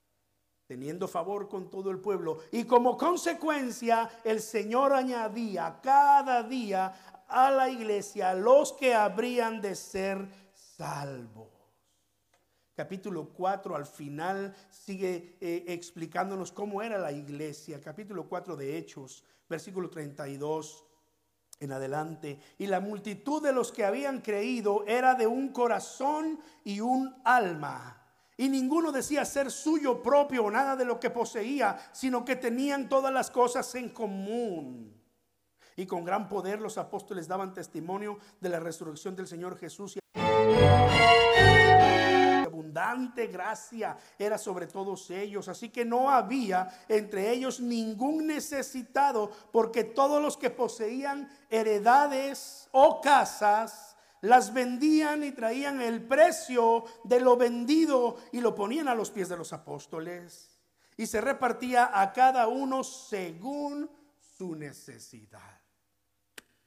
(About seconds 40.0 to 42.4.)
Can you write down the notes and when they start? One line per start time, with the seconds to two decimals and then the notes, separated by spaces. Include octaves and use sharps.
40.15 A2 A4
40.50 G1 D3 B3 G#6
40.89 A#4 F5 B5 C#6 F6 G#6
41.33 G#1 G4 A4 F#5 A#6
41.78 C#4 E4 F#4 G5